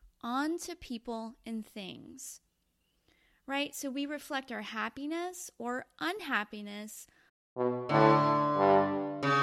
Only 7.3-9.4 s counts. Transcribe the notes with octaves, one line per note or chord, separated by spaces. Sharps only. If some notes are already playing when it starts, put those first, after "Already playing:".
B2
A2 D3
G2
C#3